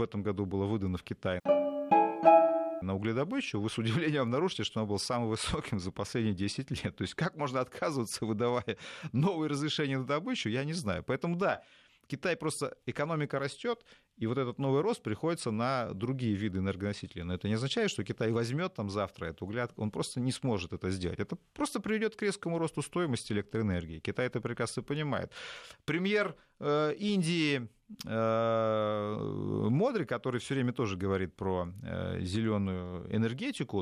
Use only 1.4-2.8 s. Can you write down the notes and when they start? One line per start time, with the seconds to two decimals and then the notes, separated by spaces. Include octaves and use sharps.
1.45 C#4 D5
1.91 E4 A4 C5 G#5
2.23 D#4 E4 E5 G#5